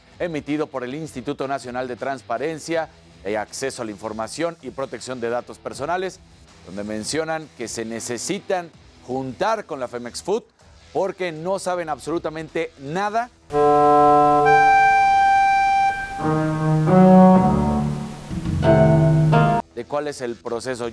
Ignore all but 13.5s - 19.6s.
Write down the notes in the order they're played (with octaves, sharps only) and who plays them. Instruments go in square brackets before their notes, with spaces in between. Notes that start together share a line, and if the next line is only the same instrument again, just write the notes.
[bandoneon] D3
G5
[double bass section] D#3
F#3
D2
[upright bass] D#3 E3
F1 D#3
[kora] A2 C3 F#5
G#3 A#3 F4